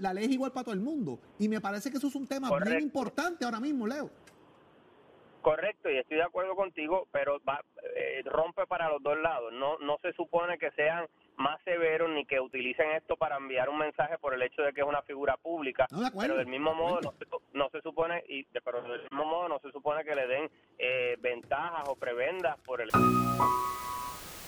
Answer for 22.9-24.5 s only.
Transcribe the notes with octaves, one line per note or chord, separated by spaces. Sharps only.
B1 D#6
B5 C#6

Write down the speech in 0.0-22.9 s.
la ley es igual para todo el mundo. Y me parece que eso es un tema bien Correcto. importante ahora mismo, Leo. Correcto, y estoy de acuerdo contigo, pero va, eh, rompe para los dos lados. No, no se supone que sean más severos ni que utilicen esto para enviar un mensaje por el hecho de que es una figura pública. No, de acuerdo, pero del mismo modo no se, su- no se supone y pero del mismo modo no se supone que le den eh, ventajas o prebendas por el